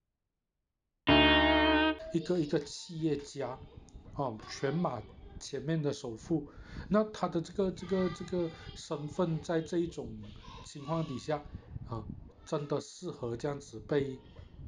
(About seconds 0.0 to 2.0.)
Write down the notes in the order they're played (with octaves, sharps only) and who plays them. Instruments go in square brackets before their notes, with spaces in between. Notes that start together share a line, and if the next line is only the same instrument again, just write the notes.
[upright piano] D2 [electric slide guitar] D#4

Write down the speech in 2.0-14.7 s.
一个一个企业家，啊，全马。前面的首富，那他的这个这个这个身份在这一种情况底下啊，真的适合这样子被